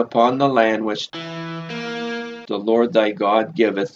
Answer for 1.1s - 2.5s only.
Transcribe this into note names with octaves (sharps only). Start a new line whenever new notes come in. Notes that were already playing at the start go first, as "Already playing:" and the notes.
E3
A#3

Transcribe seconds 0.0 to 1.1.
upon the land which